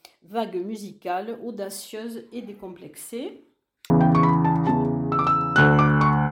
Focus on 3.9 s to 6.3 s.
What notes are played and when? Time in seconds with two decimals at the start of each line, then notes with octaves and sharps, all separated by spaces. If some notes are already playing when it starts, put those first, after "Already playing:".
Already playing: E2 C#3 E3
4.01 G5
4.15 C#6
4.23 B5
4.45 A5
4.67 E2 C#3 E3 A5
5.12 E6
5.19 D6
5.27 E6
5.56 D2 D3 F#6
5.79 D6
6.01 C#6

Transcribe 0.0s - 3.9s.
vague musicale audacieuse et décomplexée.